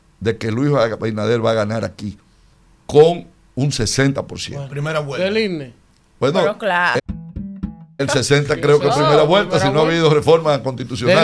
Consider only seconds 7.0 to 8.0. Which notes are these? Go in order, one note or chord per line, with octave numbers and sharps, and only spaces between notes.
E3
G3
E3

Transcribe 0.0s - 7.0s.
de que Luis Abinader va a ganar aquí con un 60%. Primera vuelta. Del INE. Bueno, Pero claro.